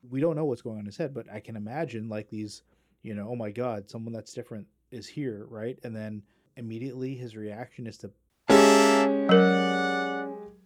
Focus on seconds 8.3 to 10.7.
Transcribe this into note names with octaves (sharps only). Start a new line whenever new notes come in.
G#3 A#3 C#4 G4 E5 A5
F#3 A#4 D5 F#5